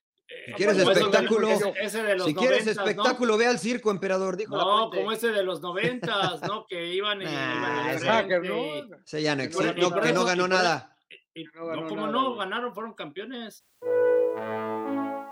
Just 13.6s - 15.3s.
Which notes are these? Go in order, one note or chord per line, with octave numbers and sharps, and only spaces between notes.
A2 B4
A2
C#4